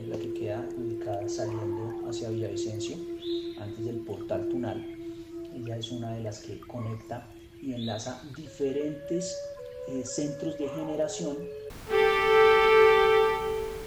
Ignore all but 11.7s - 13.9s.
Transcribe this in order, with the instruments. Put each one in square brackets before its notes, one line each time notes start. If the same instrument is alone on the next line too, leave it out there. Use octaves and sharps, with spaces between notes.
[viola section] G4 A4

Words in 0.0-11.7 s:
es la que queda ubicada saliendo hacia Villavicencio, antes del portal Tunal. Ella es una de las que conecta y enlaza diferentes eh, centros de generación